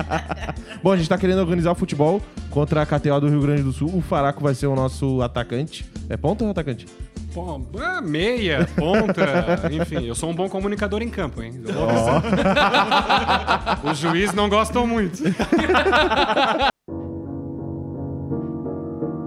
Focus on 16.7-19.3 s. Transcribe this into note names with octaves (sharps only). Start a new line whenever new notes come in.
F#1 E2 C#3
F#1 E2 C#3
F#1 E2 C#3
F#1 E2 C#3
F#2 D#3 A#3 E4
F#2 D#3 A#3 E4
F#2 D#3 A#3 E4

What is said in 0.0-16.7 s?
Bom, a gente tá querendo organizar o futebol contra a KTO do Rio Grande do Sul. O Faraco vai ser o nosso atacante. É ponta ou atacante? É, meia, ponta, enfim, eu sou um bom comunicador em campo, hein? Avisar. Os juízes não gostam muito.